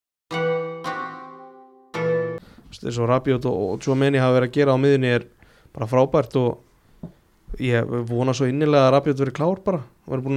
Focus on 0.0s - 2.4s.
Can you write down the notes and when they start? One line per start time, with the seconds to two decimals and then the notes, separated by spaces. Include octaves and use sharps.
0.31 E3 G4 F#5
0.84 C4 F#4 G4
1.94 A#2 E3 A4